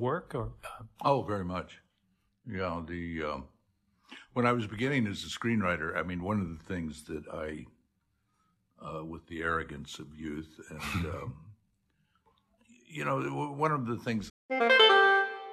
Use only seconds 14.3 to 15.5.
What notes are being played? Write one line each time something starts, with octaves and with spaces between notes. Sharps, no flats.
C4
A#3
C5
A4
G4